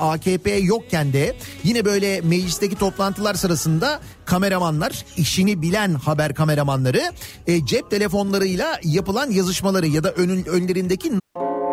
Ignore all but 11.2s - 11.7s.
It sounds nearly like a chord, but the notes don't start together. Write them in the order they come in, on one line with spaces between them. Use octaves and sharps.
F3 C#3 D4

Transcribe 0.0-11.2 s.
AKP yokken de yine böyle meclisteki toplantılar sırasında kameramanlar işini bilen haber kameramanları e, cep telefonlarıyla yapılan yazışmaları ya da önün, önlerindeki